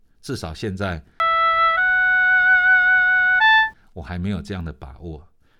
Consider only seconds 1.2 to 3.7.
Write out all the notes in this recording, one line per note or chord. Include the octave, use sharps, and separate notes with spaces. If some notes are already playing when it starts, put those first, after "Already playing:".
Already playing: E5
F#5
A5